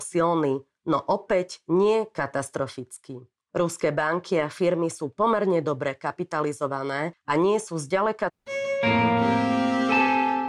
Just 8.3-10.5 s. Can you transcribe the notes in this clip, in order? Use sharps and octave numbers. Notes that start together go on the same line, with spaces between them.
C#5
F2 A2 A#3 A#4
C4 G4
A4 G#5 A5